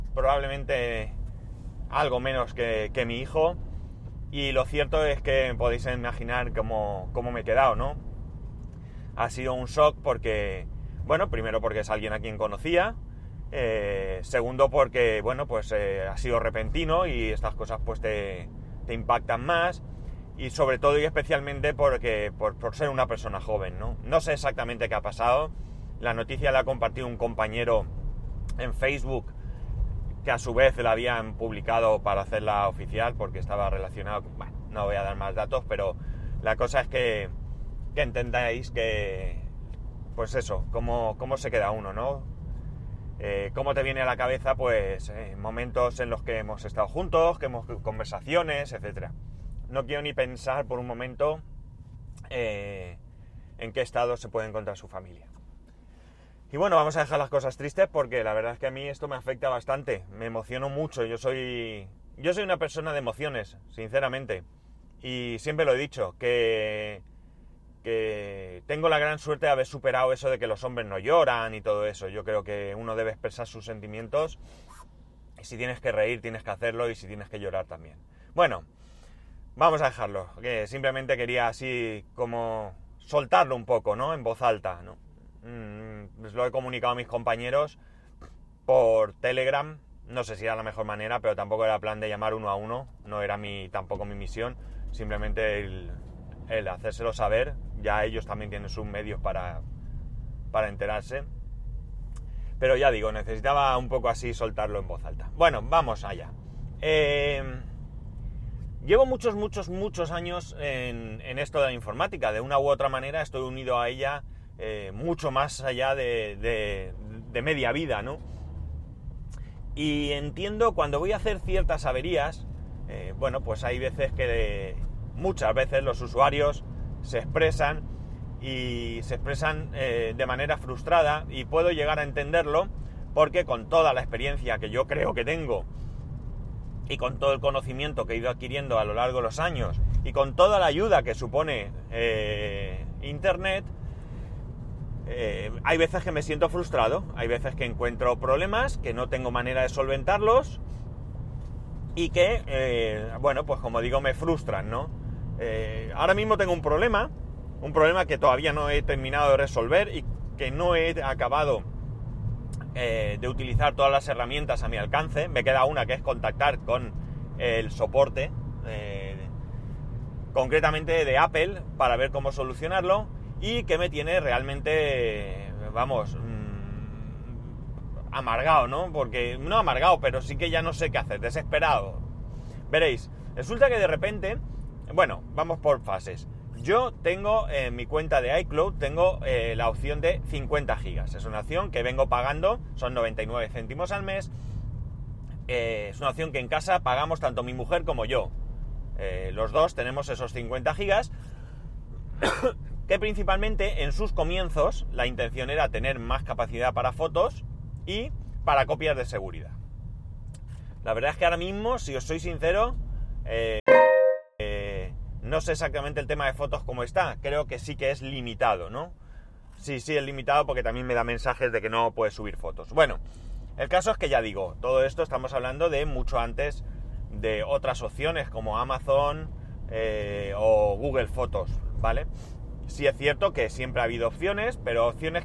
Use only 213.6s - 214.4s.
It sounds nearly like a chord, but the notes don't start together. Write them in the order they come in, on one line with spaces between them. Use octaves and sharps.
C5 D#5 A#5